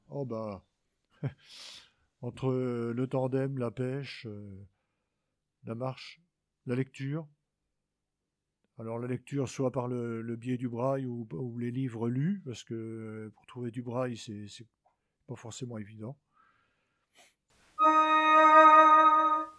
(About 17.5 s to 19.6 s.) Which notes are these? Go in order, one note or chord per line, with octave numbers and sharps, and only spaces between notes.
D#4 D5 D#6